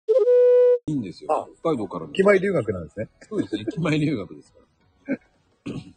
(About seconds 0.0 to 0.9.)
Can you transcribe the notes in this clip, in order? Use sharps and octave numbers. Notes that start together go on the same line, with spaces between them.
A4
C5
G#4
B4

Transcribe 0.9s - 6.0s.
いいんですあよ。北海道からの。駅前留学なんですね。そうですね、駅前留学ですから。